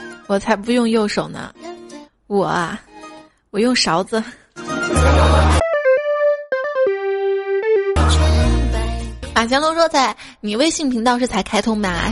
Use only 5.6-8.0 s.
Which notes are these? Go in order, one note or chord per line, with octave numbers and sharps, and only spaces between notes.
E5
D5
C5
D5
C5
D5
C5
G4
A4
G4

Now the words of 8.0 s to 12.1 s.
马乾隆说：“在你微信频道是才开通吗？